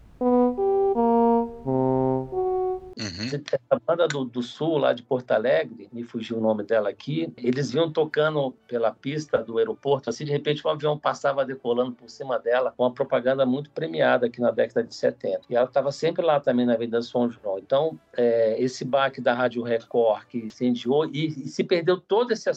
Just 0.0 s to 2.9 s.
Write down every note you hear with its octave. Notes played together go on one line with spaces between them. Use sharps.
B3
G4
A#3
C3
F#4